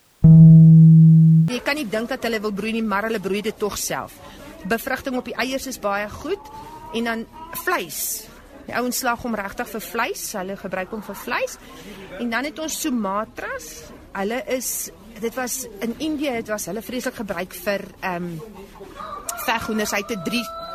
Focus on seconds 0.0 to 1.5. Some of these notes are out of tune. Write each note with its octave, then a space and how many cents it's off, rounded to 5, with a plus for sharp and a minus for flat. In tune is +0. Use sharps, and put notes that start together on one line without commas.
E3 -40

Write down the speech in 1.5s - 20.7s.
Jy kan nie dink dat hulle wil broei nie, maar hulle broei dit tog self. Bevrugting op die eiers is baie goed en dan vleis. Die ouens slag hom regtig vir vleis. Hulle gebruik hom vir vleis. En dan het ons Sumatras. Hulle is dit was in Indië, dit was hulle vreeslik gebruik vir ehm um, veghoenders. Hy het 'n drie